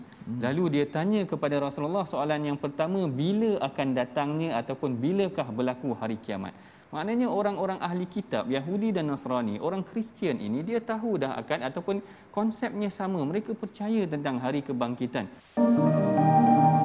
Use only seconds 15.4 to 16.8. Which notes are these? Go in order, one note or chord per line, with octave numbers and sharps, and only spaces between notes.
A#3 D5
D#3
D#5
G3
D#3 G5
A#3
G5
D#3